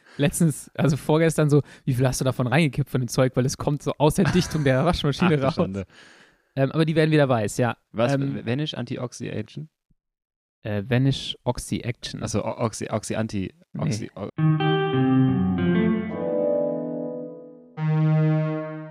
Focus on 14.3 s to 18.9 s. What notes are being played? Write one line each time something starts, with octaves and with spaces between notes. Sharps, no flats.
D#3
G4
C3
F#2
F3
A3
D3 E3 B3 D#4
D#3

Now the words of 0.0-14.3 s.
letztens, also vorgestern so, wie viel hast du davon reingekippt von dem Zeug, weil es kommt so aus der Dichtung der Waschmaschine Ach, raus. Ähm, aber die werden wieder weiß, ja. Was? Ähm, Vanish Anti-Oxy-Action? Äh, Vanish Oxy-Action. Also Oxy, Oxy Anti, Oxy, nee.